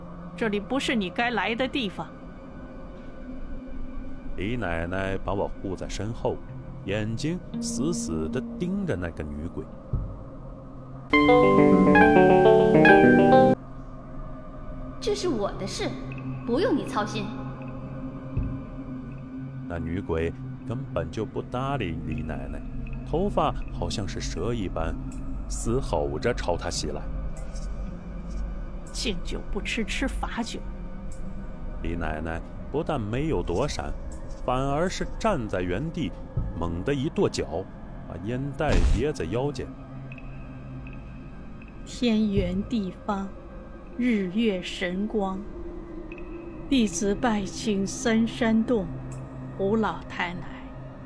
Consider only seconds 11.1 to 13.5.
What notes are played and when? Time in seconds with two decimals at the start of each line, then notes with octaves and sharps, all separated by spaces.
11.13 D3 C6
11.28 B3
11.43 G3
11.58 D3
11.72 F#2
11.87 D3
11.95 G#5
12.01 A3 G5
12.16 F#3
12.30 F#3
12.45 A3
12.60 A3
12.74 D#3
12.85 G#5
12.89 G3 G5
13.03 B2
13.19 G3
13.32 C4